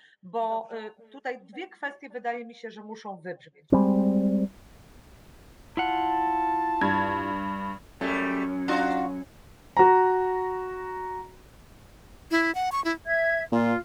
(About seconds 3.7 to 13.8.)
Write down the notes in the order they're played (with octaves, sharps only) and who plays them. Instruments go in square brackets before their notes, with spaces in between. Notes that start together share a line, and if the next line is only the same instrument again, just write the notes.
[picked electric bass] G3 G#3 C4
[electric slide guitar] E4 F4 F#5 [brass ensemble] A5
[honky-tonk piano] G2 G#6
[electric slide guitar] F#3 C#4 [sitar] G3 A3
[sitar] D4 F4 F#4
[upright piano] F#4 A#5
[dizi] E4
F#5
C#6
E4
[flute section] E5 G#6
[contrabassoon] A#2 [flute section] F4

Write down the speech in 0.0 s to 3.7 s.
bo y, tutaj dwie kwestie wydaje mi się, że muszą wybrzmieć.